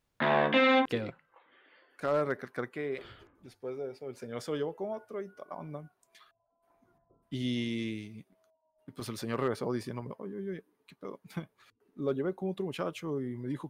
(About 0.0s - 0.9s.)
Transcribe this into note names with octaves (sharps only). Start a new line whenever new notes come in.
D2
C4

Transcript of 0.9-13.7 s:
queda. Cabe recalcar que después de eso el señor se lo llevó con otro y toda la onda. Y, y pues el señor regresó diciéndome, oye, oye, ¿qué pedo? lo llevé con otro muchacho y me dijo